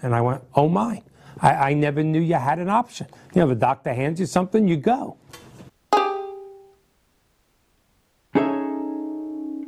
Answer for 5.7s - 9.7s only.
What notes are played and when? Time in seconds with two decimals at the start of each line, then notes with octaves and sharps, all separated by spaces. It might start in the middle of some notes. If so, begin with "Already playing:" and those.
5.93 G4 G#4
8.35 C#4 D#4 G#4 A4 C#5 E5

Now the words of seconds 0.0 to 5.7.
And I went, oh my. I, I never knew you had an option. You know, the doctor hands you something, you go.